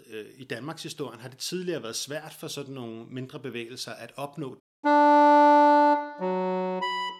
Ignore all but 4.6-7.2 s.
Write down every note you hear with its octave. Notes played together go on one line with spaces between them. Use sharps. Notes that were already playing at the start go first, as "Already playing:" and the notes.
D4
F#3
B5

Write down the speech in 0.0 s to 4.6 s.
øh, i Danmarks historien har det tidligere været svært for sådan nogle mindre bevægelser at opnå